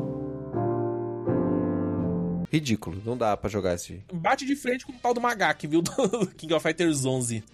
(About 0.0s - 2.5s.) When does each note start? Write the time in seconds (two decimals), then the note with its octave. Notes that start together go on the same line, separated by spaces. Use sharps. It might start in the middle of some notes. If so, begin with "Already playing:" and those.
Already playing: D2 C3 G3 C4
0.53 A#2 G3 D4 F4
1.25 G1 G2 F3 C4 G4
1.98 F1 F2 C3